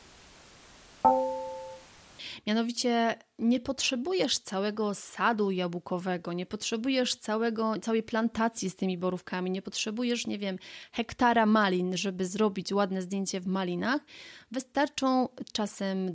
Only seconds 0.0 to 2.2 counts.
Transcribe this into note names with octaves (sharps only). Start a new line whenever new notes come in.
C4 C5 A5